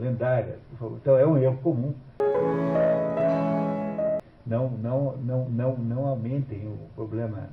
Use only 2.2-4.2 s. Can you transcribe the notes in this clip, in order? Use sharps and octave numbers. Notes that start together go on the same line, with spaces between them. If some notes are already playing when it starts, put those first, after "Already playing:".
Already playing: G#4 C#5
E3 A3 C#4 B4
D#5
E3 G#3 C#4 E5
D#5